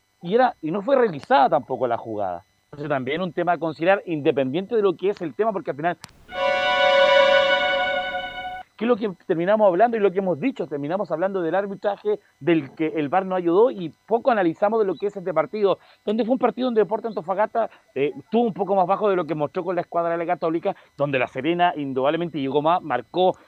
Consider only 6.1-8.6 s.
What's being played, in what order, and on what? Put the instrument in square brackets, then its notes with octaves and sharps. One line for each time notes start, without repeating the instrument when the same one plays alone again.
[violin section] C#5 D5 B5 [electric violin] F#5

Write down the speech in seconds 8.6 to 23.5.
¿qué es lo que terminamos hablando y lo que hemos dicho? Terminamos hablando del arbitraje, del que el VAR no ayudó y poco analizamos de lo que es este partido, donde fue un partido donde Deporte Antofagasta eh, estuvo un poco más bajo de lo que mostró con la escuadra de la Católica, donde la Serena indudablemente llegó más, marcó